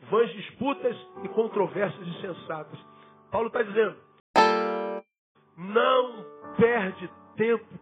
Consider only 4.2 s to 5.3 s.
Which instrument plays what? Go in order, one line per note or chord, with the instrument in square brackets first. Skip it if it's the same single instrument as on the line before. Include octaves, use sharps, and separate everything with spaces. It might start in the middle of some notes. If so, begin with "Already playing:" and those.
[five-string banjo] G3 A#3 F4 A4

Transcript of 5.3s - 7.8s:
não perde tempo